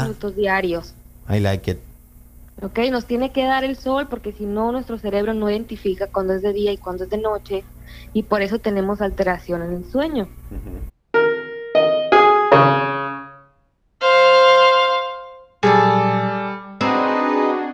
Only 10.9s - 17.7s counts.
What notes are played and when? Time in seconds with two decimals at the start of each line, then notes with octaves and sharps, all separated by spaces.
11.14 A#4
11.75 D#5
12.12 G#4
12.52 C#3
14.01 C5 F5
15.63 A#2 F#3 G3 G#4 A4 D5
16.81 C4 D4 D#4 F#4 G#4 B4 D#5